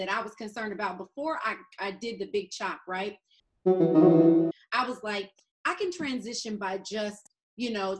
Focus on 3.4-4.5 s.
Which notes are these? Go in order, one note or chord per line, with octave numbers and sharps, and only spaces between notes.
F#3
E3
D#3
F#3
E3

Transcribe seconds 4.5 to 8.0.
I was like, I can transition by just, you know,